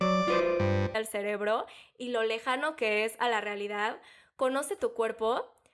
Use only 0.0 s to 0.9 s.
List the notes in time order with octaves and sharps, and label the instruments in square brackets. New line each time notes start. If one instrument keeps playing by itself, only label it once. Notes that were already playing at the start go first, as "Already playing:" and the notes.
[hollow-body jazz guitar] F#3 [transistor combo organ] D5
[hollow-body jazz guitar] F4 B4 C5
[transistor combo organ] G2